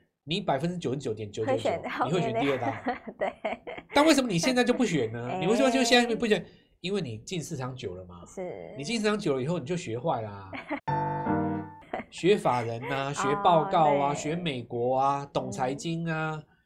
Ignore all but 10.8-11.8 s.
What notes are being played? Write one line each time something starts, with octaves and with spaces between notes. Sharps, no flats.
G1 A5
G2 D#3 A#3 D4